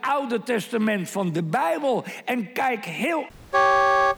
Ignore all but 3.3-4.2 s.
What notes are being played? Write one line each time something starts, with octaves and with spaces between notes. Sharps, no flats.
G4 C#5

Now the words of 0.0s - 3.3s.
Oude Testament van de Bijbel en kijk heel